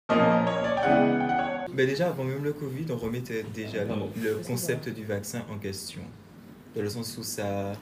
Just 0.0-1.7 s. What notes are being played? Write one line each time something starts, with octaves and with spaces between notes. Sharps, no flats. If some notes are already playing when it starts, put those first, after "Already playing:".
A#2 F3 A#3 C#4 D#5
C#5
D5
G5
C#3 E3 G#3 B3 F#5
G5
F#5
C#5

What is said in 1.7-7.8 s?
Mais déjà, avant même le Covid, on remettait déjà le, le concept du vaccin en question. Dans le sens où ça.